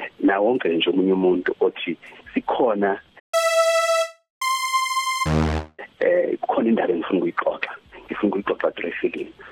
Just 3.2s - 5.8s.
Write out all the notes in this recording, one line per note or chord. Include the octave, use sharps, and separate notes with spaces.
E5
C6
D#2